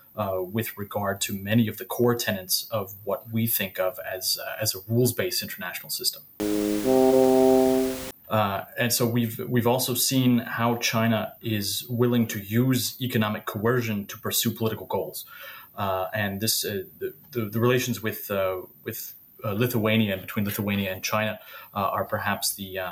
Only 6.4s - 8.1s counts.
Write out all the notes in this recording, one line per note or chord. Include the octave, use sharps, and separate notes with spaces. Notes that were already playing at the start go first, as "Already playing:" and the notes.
Already playing: G#2
C3
C3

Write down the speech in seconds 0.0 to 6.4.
Uh, with regard to many of the core tenets of what we think of as, as a rules based international system.